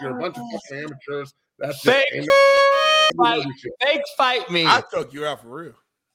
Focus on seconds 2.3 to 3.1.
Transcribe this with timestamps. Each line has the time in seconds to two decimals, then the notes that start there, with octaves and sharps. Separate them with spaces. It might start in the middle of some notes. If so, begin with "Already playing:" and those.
Already playing: C#5
2.76 D#5